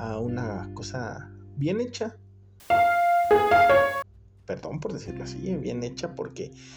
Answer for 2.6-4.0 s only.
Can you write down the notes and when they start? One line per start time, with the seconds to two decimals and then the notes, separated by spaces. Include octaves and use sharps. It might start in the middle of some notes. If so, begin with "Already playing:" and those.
2.70 F5
3.31 G#4
3.51 F5
3.70 C#5